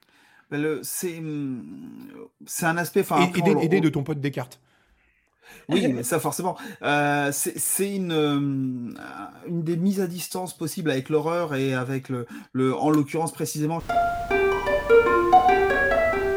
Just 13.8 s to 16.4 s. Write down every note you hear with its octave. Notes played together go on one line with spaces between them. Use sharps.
F5
G4
B5
D5
A#4
F4
F#5
G4
C#5
E5
G4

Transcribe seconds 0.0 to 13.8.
Bah, le c'est, c'est un aspect enfin après on aidé aidé on de ton pote Descartes. Oui, mais ça forcément. Heu, c'est une, hem, une des mises à distance possibles avec l'horreur et avec le le en l'occurrence précisément